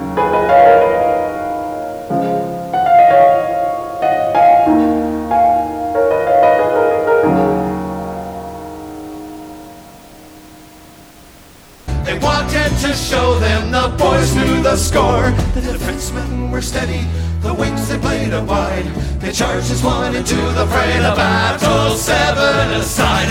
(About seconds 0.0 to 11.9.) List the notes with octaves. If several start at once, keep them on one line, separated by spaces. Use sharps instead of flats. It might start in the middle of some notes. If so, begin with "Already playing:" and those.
Already playing: D#2 C#3 F#3
G#4 B4
B4 D#5
C#5 F5
A#4 C#5
B4 D#5
C#3 F3 G#3
F#5
F5
D#5
C#5 F5
D#5 F#5
F5 G#5
D#2 D#3 A#3 D#4
F5 G#5
A#4 C#5
B4 D#5
C#5 F5
B4 D#5
G#4 B4
A#4
G#4
A#4
D#2 C#3 F#3 G#4